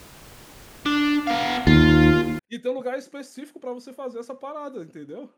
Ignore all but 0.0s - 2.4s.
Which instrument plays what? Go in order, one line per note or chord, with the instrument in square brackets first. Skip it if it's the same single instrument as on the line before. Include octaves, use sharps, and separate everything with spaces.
[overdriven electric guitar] D4
B3 F5
[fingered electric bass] D#2 [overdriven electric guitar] F4